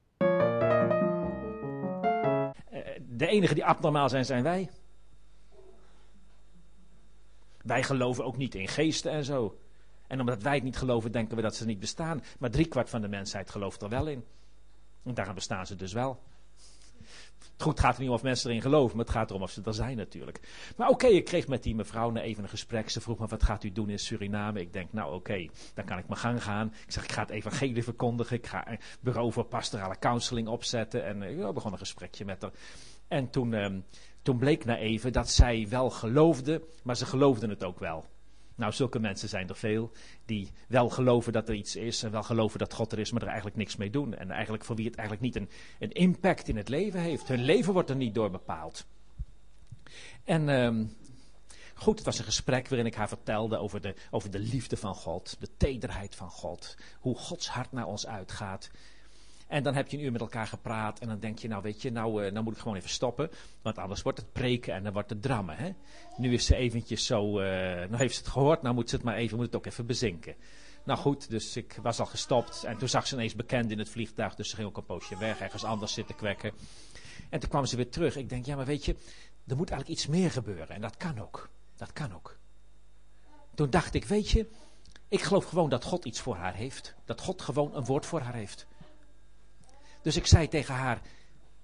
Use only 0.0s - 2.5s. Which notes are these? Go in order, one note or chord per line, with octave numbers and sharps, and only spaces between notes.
F3 C#5
A#2 D5
A#2 E5
D#5
F3 D5
D#5
F3
C2
A3
C#3
F#3
A3 F5
C#3 E5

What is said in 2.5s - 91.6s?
Eh, de enige die abnormaal zijn, zijn wij. Wij geloven ook niet in geesten en zo. En omdat wij het niet geloven, denken we dat ze niet bestaan. Maar driekwart van de mensheid gelooft er wel in. En daarom bestaan ze dus wel. Goed, het gaat er niet om of mensen erin geloven, maar het gaat erom of ze er zijn natuurlijk. Maar oké, ik kreeg met die mevrouw na even een gesprek. Ze vroeg me, wat gaat u doen in Suriname? Ik denk, nou oké, dan kan ik mijn gang gaan. Ik zeg, ik ga het evangelie verkondigen. Ik ga een bureau voor pastorale counseling opzetten. En uh, ja, begon een gesprekje met haar. En toen, um, toen bleek na even dat zij wel geloofde, maar ze geloofden het ook wel. Nou, zulke mensen zijn er veel die wel geloven dat er iets is en wel geloven dat God er is, maar er eigenlijk niks mee doen. En eigenlijk voor wie het eigenlijk niet een, een impact in het leven heeft. Hun leven wordt er niet door bepaald. En um, goed, het was een gesprek waarin ik haar vertelde over de, over de liefde van God, de tederheid van God, hoe Gods hart naar ons uitgaat. En dan heb je een uur met elkaar gepraat en dan denk je, nou weet je, nou, nou moet ik gewoon even stoppen. Want anders wordt het preken en dan wordt het drammen. Hè? Nu is ze eventjes zo, uh, nou heeft ze het gehoord, nou moet ze het maar even, moet het ook even bezinken. Nou goed, dus ik was al gestopt en toen zag ze ineens bekend in het vliegtuig, dus ze ging ook een poosje weg, ergens anders zitten kwekken. En toen kwam ze weer terug. Ik denk, ja maar weet je, er moet eigenlijk iets meer gebeuren en dat kan ook. Dat kan ook. Toen dacht ik, weet je, ik geloof gewoon dat God iets voor haar heeft. Dat God gewoon een woord voor haar heeft. Dus ik zei tegen haar: